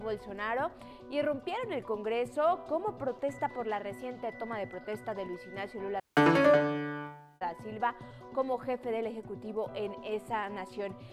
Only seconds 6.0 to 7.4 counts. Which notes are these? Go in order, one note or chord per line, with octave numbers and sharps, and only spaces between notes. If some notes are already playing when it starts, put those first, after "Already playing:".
D3
E3
C#4
D4
D3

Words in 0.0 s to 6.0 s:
Bolsonaro irrumpieron el Congreso como protesta por la reciente toma de protesta de Luis Ignacio Lula